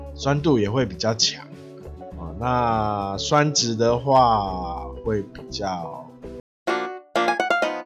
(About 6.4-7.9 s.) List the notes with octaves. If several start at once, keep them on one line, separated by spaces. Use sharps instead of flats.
F3 A#3 D4 F#4
F3 A#3 D4
G#5
F#5
F5
F3 B3 D#4 D#5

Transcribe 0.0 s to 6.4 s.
酸度也会比较强，啊，那酸值的话会比较，